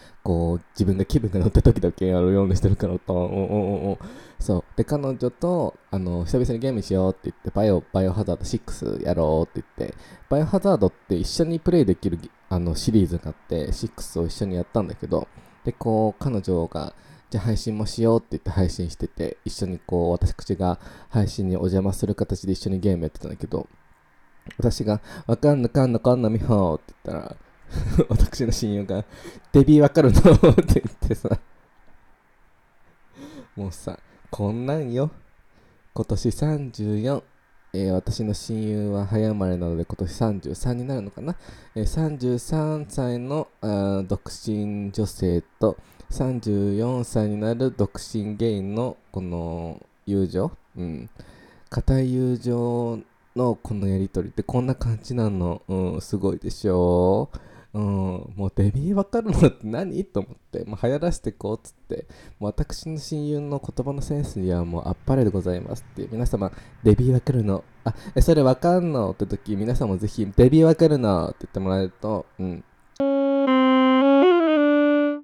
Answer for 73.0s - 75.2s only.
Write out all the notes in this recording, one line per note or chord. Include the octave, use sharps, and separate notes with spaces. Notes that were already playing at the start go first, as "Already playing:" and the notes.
Already playing: C#4
C4
C#4
F#4
F4
E4
D#4
D4